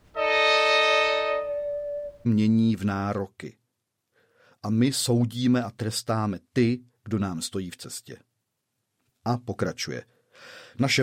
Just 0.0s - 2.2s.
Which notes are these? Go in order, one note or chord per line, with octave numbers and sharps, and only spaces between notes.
D#4 A4 D5 D#5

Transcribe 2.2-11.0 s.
mění v nároky. A my soudíme a trestáme ty, kdo nám stojí v cestě. A pokračuje. Naše